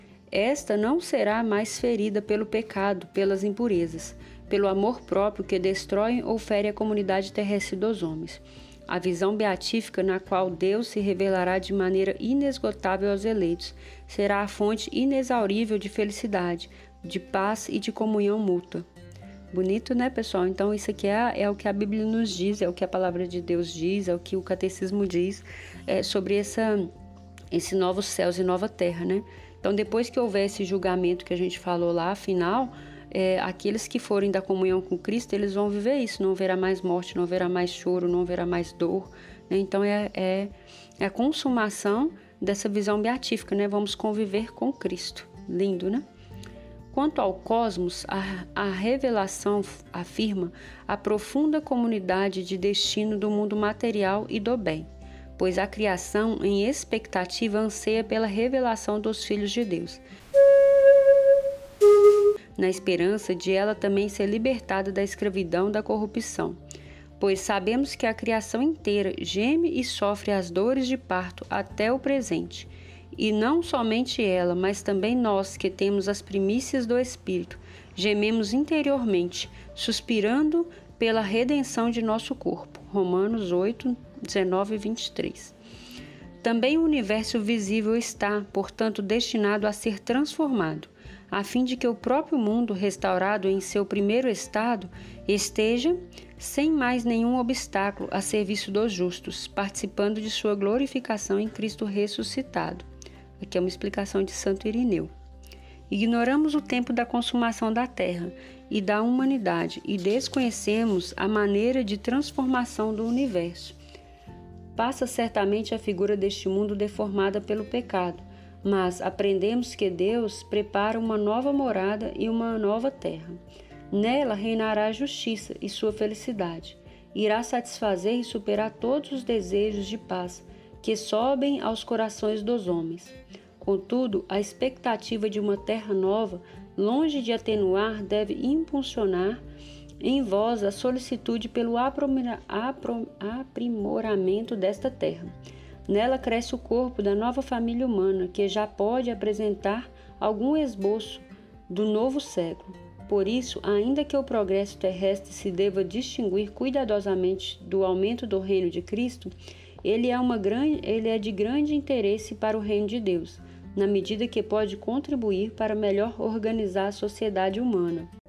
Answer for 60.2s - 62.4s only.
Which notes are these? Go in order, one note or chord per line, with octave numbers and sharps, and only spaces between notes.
C#5
G#4
G#4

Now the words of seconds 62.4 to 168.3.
na esperança de ela também ser libertada da escravidão da corrupção. Pois sabemos que a criação inteira geme e sofre as dores de parto até o presente. E não somente ela, mas também nós que temos as primícias do Espírito, gememos interiormente, suspirando pela redenção de nosso corpo. Romanos 8, 19 e 23. Também o universo visível está, portanto, destinado a ser transformado, a fim de que o próprio mundo, restaurado em seu primeiro estado, esteja sem mais nenhum obstáculo a serviço dos justos, participando de sua glorificação em Cristo ressuscitado. Aqui é uma explicação de Santo Irineu. Ignoramos o tempo da consumação da terra e da humanidade e desconhecemos a maneira de transformação do universo passa certamente a figura deste mundo deformada pelo pecado, mas aprendemos que Deus prepara uma nova morada e uma nova terra. Nela reinará a justiça e sua felicidade. Irá satisfazer e superar todos os desejos de paz que sobem aos corações dos homens. Contudo, a expectativa de uma terra nova, longe de atenuar, deve impulsionar em vós a solicitude pelo aprimoramento desta terra. Nela cresce o corpo da nova família humana, que já pode apresentar algum esboço do novo século. Por isso, ainda que o progresso terrestre se deva distinguir cuidadosamente do aumento do reino de Cristo, ele é, uma grande, ele é de grande interesse para o reino de Deus, na medida que pode contribuir para melhor organizar a sociedade humana.